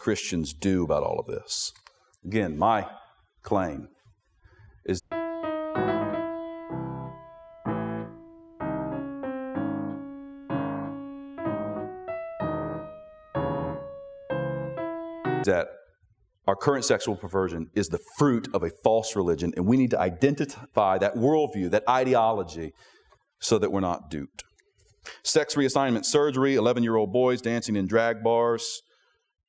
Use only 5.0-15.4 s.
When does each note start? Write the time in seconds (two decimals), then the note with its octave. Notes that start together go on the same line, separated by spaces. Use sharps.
5.12 E4
5.43 D#4
5.75 A1 G#2 E3 F#4
5.88 E4
6.01 D#4
6.13 E4
6.70 C2 C3 E3
7.65 A1 A2 E3
8.60 C2 C3 D#3 D#4
8.92 C#4
9.23 C4
9.55 G#1 G#2 D#3 C#4
10.50 G#1 G#2 D#3 C#4
11.38 E4
11.45 A1 G#2 E3 D#4
11.76 F#4
12.08 E5
12.40 E1 E2 D#3 D#5
13.35 E1 D#2 C#3 E3 C#5
14.30 C#2 C#3 E3 C5
14.77 E4
15.25 C3 D#3 F#4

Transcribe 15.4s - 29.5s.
that our current sexual perversion is the fruit of a false religion, and we need to identify that worldview, that ideology, so that we're not duped. Sex reassignment surgery, 11 year old boys dancing in drag bars,